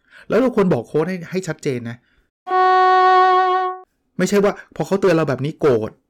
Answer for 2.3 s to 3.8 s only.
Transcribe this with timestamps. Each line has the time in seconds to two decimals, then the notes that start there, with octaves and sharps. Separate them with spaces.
2.50 F#4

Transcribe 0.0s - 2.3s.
แล้วเราควรบอกโค้ดให้ให้ชัดเจนนะ